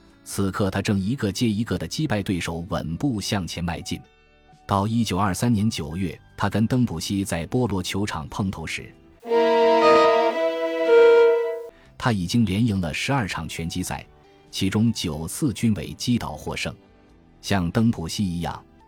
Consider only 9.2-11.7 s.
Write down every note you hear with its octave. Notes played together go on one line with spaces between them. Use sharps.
A#3 E4 A#4
D#5
E4 B4 E5
A#4